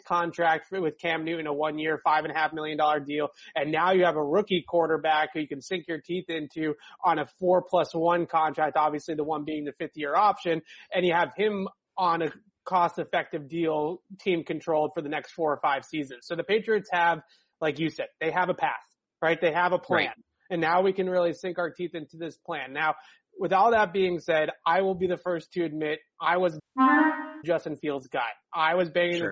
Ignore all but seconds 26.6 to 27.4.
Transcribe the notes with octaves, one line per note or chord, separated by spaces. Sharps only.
C4
D4
D#4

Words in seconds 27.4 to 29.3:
Justin Fields guy. I was banging sure.